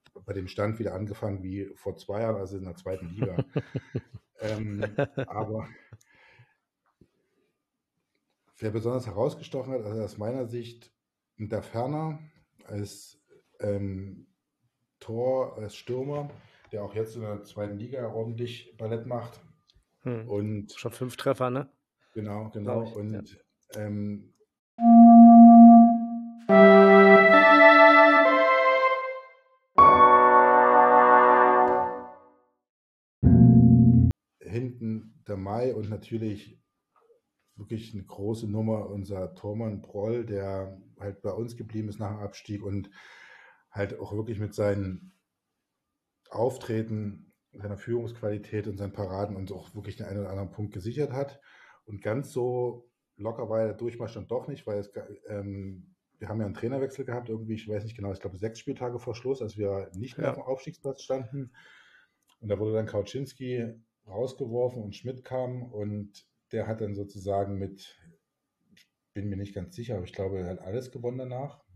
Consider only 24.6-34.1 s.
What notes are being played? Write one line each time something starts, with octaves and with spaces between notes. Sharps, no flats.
A#3
G3 E5
D4 A5
C5
B2 F#3 D4 C#6
C2 F2 B2 A3 A#3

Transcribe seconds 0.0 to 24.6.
bei dem Stand wieder angefangen wie vor zwei Jahren, also in der zweiten Liga. ähm, aber wer besonders herausgestochen hat, also aus meiner Sicht, der Ferner als ähm, Tor, als Stürmer, der auch jetzt in der zweiten Liga ordentlich Ballett macht. Hm. Und Schon fünf Treffer, ne? Genau, genau. Ich, Und ähm,